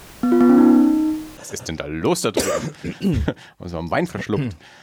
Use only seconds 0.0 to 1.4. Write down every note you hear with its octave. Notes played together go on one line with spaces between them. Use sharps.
B3
F4
B3
C#4
D#4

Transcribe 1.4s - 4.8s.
Was ist denn da los da drüben? also am Wein verschluckt.